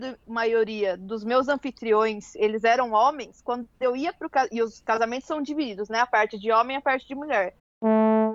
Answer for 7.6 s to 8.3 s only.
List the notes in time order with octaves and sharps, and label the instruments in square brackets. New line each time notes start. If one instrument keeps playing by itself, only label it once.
[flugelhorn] A3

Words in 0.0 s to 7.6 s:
maioria dos meus anfitriões, eles eram homens, quando eu ia pro e os casamentos são divididos, né? A parte de homem e a parte de mulher.